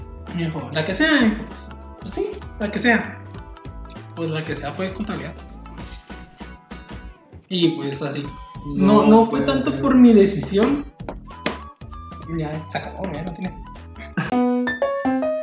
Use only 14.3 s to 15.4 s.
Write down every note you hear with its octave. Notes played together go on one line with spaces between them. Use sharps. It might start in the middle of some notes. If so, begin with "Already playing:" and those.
B3
A6
C#5
C4
D#5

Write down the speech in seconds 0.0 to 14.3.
Me dijo, la que sea, dijo, pues, pues sí, la que sea. Pues la que sea fue contabilidad. Y pues así. No, no, fue pues, tanto por mi decisión. Ya, se acabó, ya no tiene.